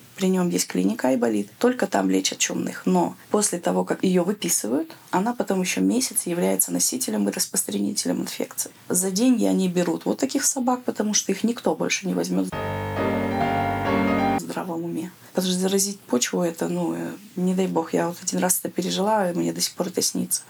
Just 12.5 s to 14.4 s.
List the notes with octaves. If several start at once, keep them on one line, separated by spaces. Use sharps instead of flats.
G1 D#5
G2 G3 A#3 C#4 D#5
G5
G1 F5
G2 G3 A#3 C#4 C#5
D#5
G5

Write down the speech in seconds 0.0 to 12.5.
при нем есть клиника Айболит, только там лечат чумных. Но после того, как ее выписывают, она потом еще месяц является носителем и распространителем инфекции. За деньги они берут вот таких собак, потому что их никто больше не возьмет в